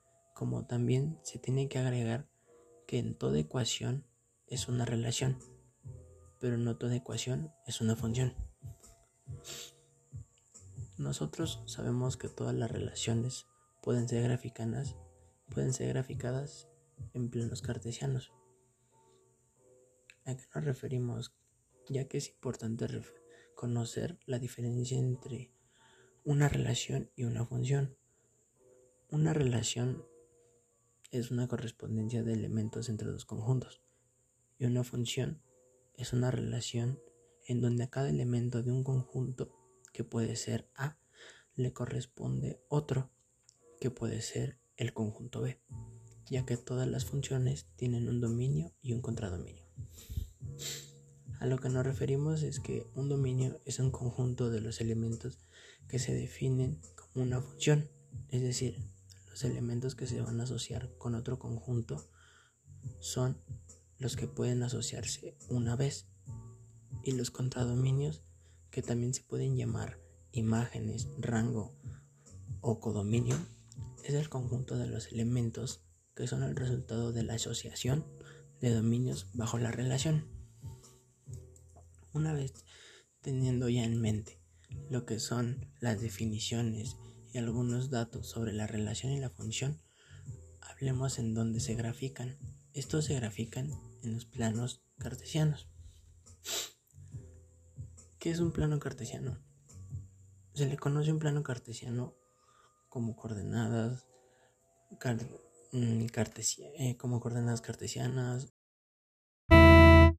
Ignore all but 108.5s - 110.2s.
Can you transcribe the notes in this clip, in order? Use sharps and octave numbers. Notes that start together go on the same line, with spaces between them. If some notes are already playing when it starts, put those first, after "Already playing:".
E2 C#3 G#3 E4